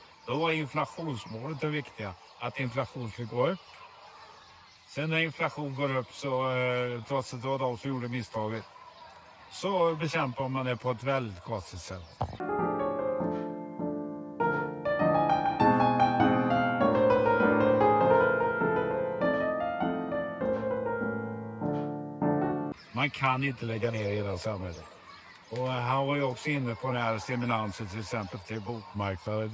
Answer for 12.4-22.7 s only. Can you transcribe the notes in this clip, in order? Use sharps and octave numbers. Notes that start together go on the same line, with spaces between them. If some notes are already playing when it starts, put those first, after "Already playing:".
Already playing: F3 A3 D4 F4 F#4
G#4
F3 A3 D4 G4
C#5
C5
F3 A3 D4
F3 A3 D4
D3 F3 A3 A#4
A#4
D5
D3 F3 A3 D#5
G#5
G5
G5
B2 G#3 C4 D#4 A5
G#5
G5
B2 G#3 C4 D#4 F#5
F5
A2 F#3 A#3 D4 C#5
C5
B4
A#4
A2 F#3 A#3 D4 B4
C5
G#4
C#3 F3 A3 C5
A#4
B4
A#4
C#3 F3 A3 A4
B4
C5
F3 A3 C4 D#4 D5
D5
D#5
F5
F3 A3 C4 D#4 F#5
D5
A2 F#3 A#3 C#4 C5
C5
B4
A#4
A2 F#3 A#3 C#4
D3 F3 A3 D4
D3 F3 A3 D4
F#4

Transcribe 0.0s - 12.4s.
Då var inflationsmålet det viktiga. Att inflationen skulle gå upp. Sen när inflation går upp så, eh, trots att det var de som gjorde misstaget, så bekämpar man det på ett väldigt konstigt sätt.